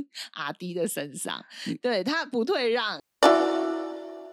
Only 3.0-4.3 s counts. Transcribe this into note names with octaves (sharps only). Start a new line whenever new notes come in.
E4 F#4 D5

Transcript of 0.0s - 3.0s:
阿 D 的身上，对他不退让。